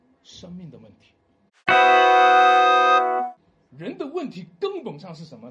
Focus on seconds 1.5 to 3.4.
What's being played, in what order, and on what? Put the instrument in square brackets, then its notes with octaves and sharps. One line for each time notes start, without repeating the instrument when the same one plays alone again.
[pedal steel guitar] B3 E4 F#4 [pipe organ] C5 D#6 [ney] F#5